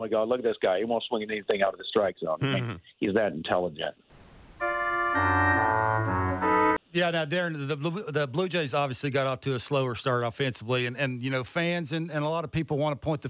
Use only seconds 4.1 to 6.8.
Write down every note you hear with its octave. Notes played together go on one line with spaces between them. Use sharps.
F4 D5
F#2 D4 G6 A#6
A2
F#2 F#3
D#4 A4 B4